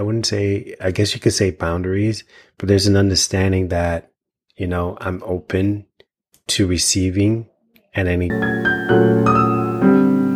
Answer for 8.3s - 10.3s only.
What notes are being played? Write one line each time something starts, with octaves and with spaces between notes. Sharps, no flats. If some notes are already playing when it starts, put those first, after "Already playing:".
Already playing: A#2 F#3 A3 C#4 A6 A#6
G#6
G6
A#2 F#3 A3 C#4 F#6
D#6
E6
D3 G3 C4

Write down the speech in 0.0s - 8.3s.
wouldn't say, I guess you could say boundaries, but there's an understanding that, you know, I'm open to receiving at any